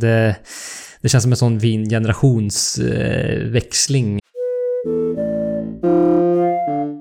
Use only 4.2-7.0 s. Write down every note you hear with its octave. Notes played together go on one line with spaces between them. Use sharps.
B4
E2 A4
A1 D5
F3 D#4
F5
D3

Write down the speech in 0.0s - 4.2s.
Det, det känns som en sån fin generationsväxling.